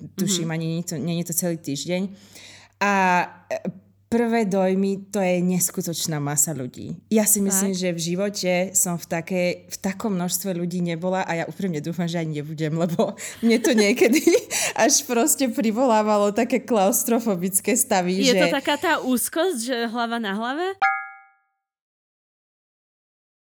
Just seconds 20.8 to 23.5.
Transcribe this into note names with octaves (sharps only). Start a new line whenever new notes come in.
G5 D#6 F6 G#6 C7 C#7